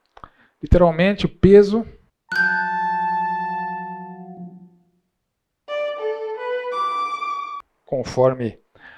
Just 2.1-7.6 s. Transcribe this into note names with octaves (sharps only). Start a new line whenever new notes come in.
F3 F#3 A5 F#6 G6
D5
A4
B4
D6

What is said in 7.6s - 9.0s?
conforme